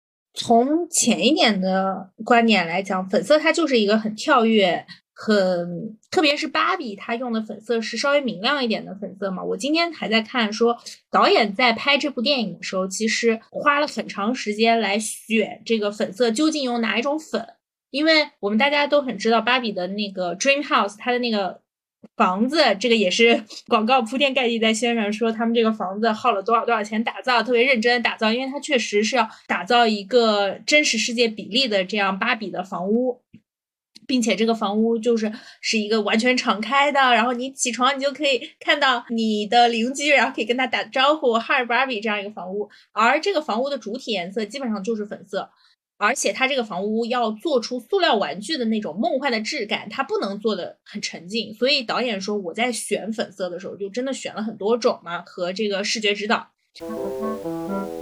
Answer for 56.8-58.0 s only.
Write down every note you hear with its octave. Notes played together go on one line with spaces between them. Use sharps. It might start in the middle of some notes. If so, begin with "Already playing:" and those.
Already playing: E3
A3
C3
G3
G2 A3
E3
E2 G3